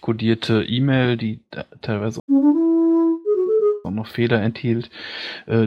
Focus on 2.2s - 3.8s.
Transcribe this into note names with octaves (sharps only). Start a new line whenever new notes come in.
C#4
D4
E4
G#4
F#4
A4
G#4